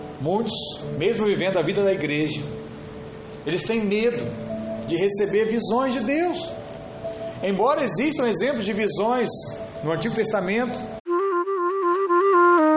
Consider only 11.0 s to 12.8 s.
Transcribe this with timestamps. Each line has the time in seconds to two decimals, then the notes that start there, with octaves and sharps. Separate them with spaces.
11.07 F4
11.19 G4
11.32 F4
11.45 G4
11.57 F4
11.70 G4
11.83 F4
11.95 G4
12.08 F4
12.21 G4
12.33 F4
12.58 D#4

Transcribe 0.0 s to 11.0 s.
muitos, mesmo vivendo a vida da igreja, eles têm medo de receber visões de Deus. Embora existam exemplos de visões no Antigo Testamento,